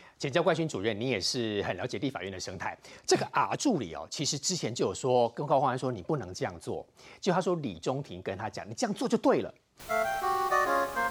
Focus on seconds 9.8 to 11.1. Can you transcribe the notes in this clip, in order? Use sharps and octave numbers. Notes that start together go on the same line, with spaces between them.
A3 E5 F5
G5
F#4 G4
F#4 D5 D#5
C#4 F4 G#4
A#3 C5